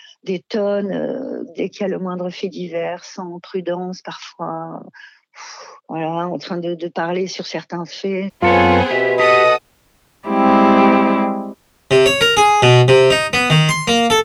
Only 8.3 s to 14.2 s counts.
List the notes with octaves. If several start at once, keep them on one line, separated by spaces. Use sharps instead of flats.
F#2 B3 C4 F4 G#4 A4 C#5
B2 G4 E5
G4 A4 D#5 F#5 D#6
G3 G#3 C4 E4 G4
C3
C#5
A#4
G#4
B2
C3
D#4
B3
D#3
C6
A#3
A4